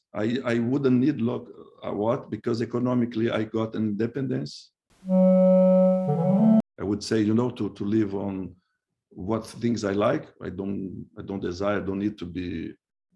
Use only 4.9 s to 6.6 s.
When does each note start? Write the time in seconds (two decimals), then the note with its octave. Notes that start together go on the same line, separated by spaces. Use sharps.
5.04 F#3
6.08 D3
6.16 E3
6.24 F#3
6.31 G3
6.39 A3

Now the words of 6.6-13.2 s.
I would say, you know, to, to live on what things I like. I don't I don't desire. I don't need to be